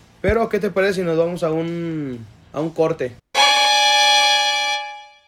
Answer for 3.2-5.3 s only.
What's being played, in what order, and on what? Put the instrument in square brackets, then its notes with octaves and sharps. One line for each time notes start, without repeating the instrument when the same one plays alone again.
[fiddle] D5 G#5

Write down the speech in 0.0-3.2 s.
Pero, ¿qué te parece si nos vamos a un, a un corte?